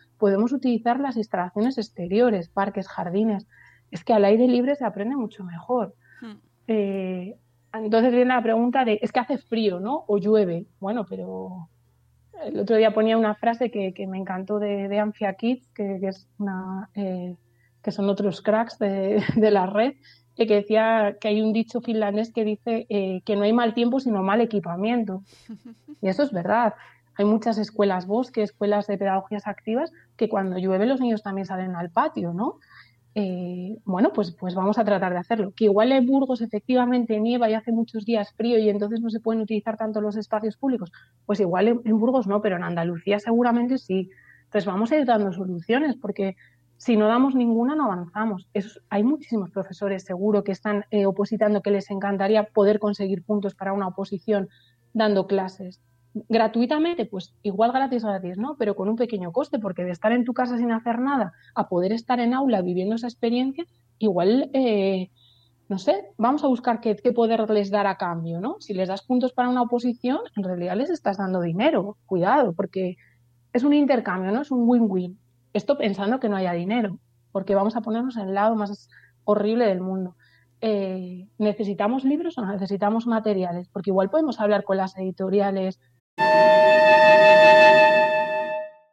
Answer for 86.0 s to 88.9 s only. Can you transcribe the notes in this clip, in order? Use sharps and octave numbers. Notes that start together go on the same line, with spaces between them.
D#5 A5